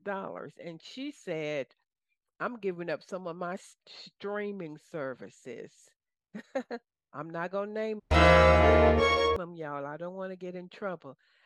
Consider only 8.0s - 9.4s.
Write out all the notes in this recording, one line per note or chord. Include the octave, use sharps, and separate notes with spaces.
D#2 D#3 E3 C5 F5 E6
F4 A4 A#4
A#4 C#5 C#6